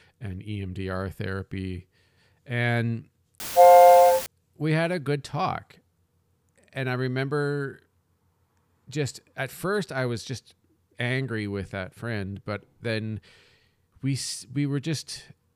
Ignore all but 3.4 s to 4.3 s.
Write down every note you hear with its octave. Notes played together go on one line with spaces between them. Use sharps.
C5 F5 A5